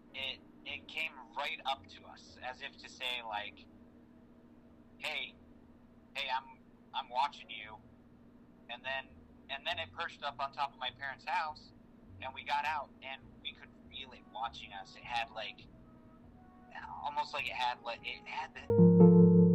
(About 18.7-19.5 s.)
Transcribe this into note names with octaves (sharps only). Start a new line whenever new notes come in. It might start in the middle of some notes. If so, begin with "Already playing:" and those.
Already playing: G#2 A#4
F3
F3 A4
G#2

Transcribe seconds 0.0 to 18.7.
it it came right up to us as if to say like, hey, hey, I'm I'm watching you, and then and then it perched up on top of my parents' house and we got out and we could feel it watching us. It had like almost like it had like it had the,